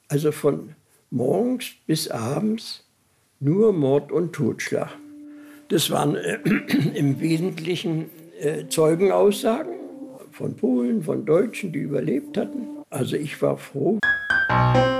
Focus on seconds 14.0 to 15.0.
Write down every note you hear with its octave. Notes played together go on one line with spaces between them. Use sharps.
G#6
G6
B1
C4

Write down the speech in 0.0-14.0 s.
also von morgens bis abends, nur Mord und Totschlag. Das waren äh, im Wesentlichen äh, Zeugenaussagen von Polen, von Deutschen, die überlebt hatten. Also ich war froh,